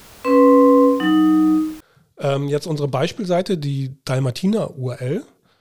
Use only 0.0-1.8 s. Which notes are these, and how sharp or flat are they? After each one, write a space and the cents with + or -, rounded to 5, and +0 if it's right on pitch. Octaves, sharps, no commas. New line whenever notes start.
C#4 -5 B4 +0 C6 +0
F#3 +0 D#4 +5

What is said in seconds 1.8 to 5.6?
ähm, jetzt unsere Beispielseite, die Dalmatiner-URL.